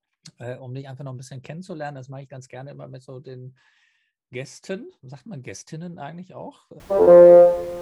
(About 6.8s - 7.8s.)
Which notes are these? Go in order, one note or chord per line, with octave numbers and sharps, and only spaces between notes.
G3
F2
F3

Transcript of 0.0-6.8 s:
äh, um dich einfach noch ein bisschen kennenzulernen. Das mache ich ganz gerne immer mit so den Gästen. Sagt man Gästinnen eigentlich auch?